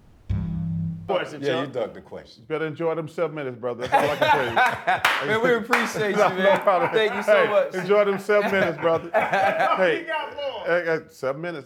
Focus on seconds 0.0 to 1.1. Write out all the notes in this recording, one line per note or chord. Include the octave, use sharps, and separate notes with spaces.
G2 E3